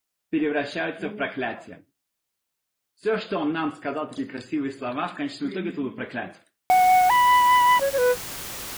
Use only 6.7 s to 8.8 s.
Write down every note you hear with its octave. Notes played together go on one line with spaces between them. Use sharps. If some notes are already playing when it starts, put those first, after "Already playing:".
Already playing: F#5
B5
C#5
C#5
B4